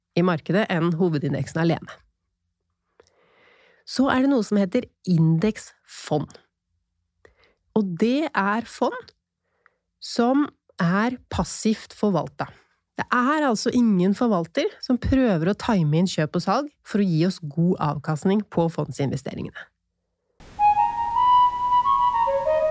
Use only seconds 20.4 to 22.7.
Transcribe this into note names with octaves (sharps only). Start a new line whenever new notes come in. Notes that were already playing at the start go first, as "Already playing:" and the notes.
G#5
A#5
A#5
B5
B5
C#6
B5
A#5
C#5
D#5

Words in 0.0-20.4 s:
i markedet enn hovedindeksen alene. Så er det noe som heter indeksfond. Og det er fond som er passivt forvalta. Det er altså ingen forvalter som prøver å time inn kjøp og salg for å gi oss god avkastning på fondsinvesteringene.